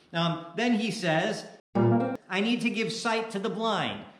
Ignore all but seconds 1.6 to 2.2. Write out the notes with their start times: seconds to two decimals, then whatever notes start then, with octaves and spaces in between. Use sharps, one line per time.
1.75 A#2 G3
1.91 A#3
2.00 C4